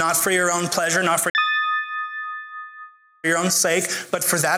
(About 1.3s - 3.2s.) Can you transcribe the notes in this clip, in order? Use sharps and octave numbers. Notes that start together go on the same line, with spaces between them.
D#6 A6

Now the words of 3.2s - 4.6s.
your own sake, but for that